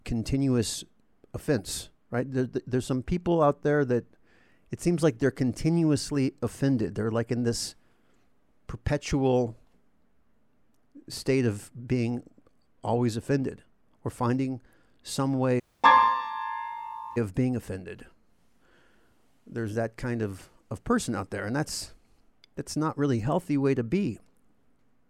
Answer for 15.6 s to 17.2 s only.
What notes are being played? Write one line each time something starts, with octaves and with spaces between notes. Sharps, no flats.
A5 A#5 C6 D6 G#6 A6